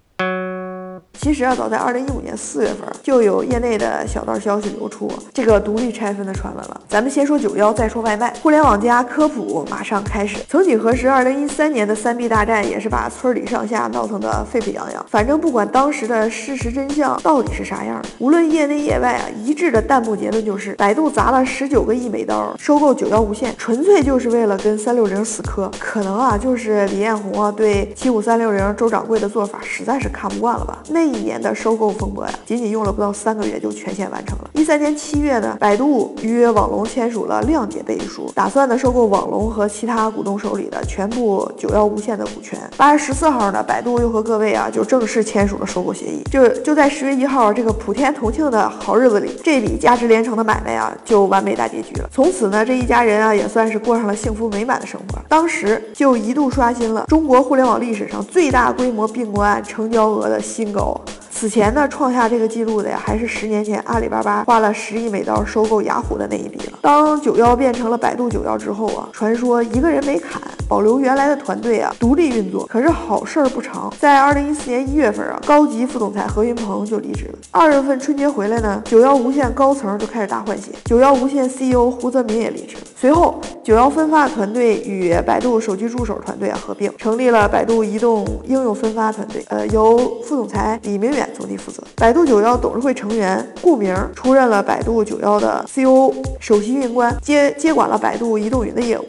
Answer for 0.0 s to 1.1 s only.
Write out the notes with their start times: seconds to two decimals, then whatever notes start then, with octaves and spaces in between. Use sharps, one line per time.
0.19 F#3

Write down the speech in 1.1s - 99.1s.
其实啊，早在二零一五年四月份就有业内的小道消息流出，这个独立拆分的传闻了。咱们先说九。要再说外卖，互联网加科普马上开始。曾几何时，二零一三年的三 B 大战也是把村里上下闹腾得沸沸扬扬。反正不管当时的事实真相到底是啥样，无论业内业外啊，一致的弹幕结论就是：百度砸了十九个亿美刀收购九幺无线，纯粹就是为了跟三六零死磕。可能啊，就是李彦宏啊对七五三六零周掌柜的做法实在是看不惯了吧？那一年的收购风波呀，仅仅用了不到三个月就全线完成了。一三年七月呢，百度与网龙签署了。谅解背书，打算呢收购网龙和其他股东手里的全部九幺无线的股权。八月十四号呢，百度又和各位啊就正式签署了收购协议。就就在十月一号这个普天同庆的好日子里，这笔价值连城的买卖啊就完美大结局了。从此呢，这一家人啊也算是过上了幸福美满的生活。当时就一度刷新了中国互联网历史上最大规模并购案成交额的新高。此前呢，创下这个记录的呀，还是十年前阿里巴巴花了十亿美刀收购雅虎的那一笔了。当九幺变成了百度九幺之后啊，传说一个人没砍，保留原来的团队啊，独立运作。可是好事儿不长，在二零一四年一月份啊，高级副总裁何云鹏就离职了。二月份春节回来呢，九幺无线高层就开始大换血，九幺无线 CEO 胡泽民也离职。随后，九幺分发团队与百度手机助手团队啊合并，成立了百度移动应用分发团队，呃，由副总裁李明远。总体负责，百度九幺董事会成员顾明出任了百度九幺的 CEO 首席运营官，接接管了百度移动云的业务。